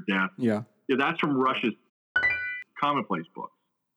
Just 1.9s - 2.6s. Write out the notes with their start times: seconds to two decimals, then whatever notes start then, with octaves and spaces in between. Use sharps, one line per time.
2.16 F#6
2.23 B6
2.30 D7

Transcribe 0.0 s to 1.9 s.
death. Yeah. Yeah, that's from Rush's